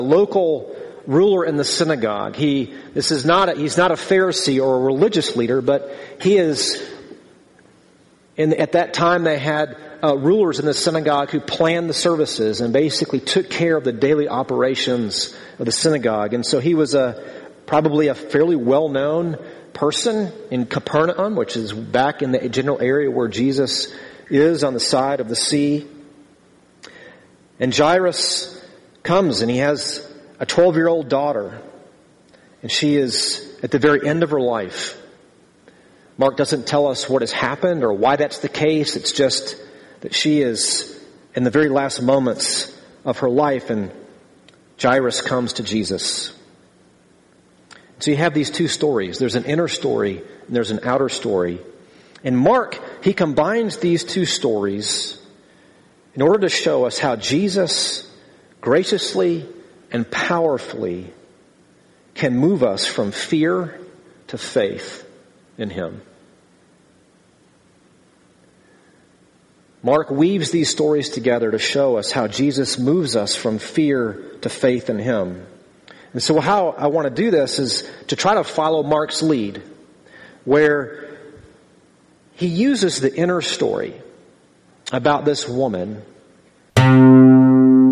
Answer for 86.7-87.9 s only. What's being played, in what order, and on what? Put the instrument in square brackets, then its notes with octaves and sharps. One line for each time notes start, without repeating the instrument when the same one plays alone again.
[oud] C3